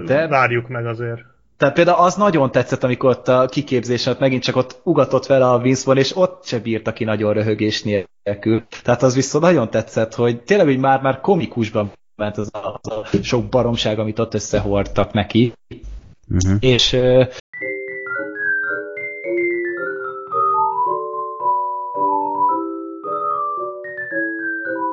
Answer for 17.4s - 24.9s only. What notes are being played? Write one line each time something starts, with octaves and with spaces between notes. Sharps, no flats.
B6
D#4 G4 C5 C7
B6
F6
D#4 G#4 C#5 F#6
G#6
G6
F6
D#4 G#4 B4 D5 F#6
C7
F4 A#4 C#5 C#7
C7
B6
A6
D#4 G4 C5 F6
F#6
F6
E6
E6
G4 A#4 C#5 D#6
D#6
A5
A#5
B5
F#4 A4 D5 C6
C6
F#4 B4 D5 B5
D4 G4 B4 D5 B5
A5
A#5
B5
E4 G4 C5 E6
D#4 G#4 B4 D5 D#6
E6
D#6
D6
F#4 B4 D5
A#6
A6
E4 A4 C#5 G#6
G6
E4 G4 C5 F#6
B5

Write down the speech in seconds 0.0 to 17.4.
De várjuk meg azért. Tehát például az nagyon tetszett, amikor ott a kiképzésen ott megint csak ott ugatott vele a Vince Vaughn, és ott se bírta ki nagyon röhögés nélkül. Tehát az viszont nagyon tetszett, hogy tényleg hogy már, már komikusban ment az a, az a sok baromság, amit ott összehordtak neki. Uh-huh. És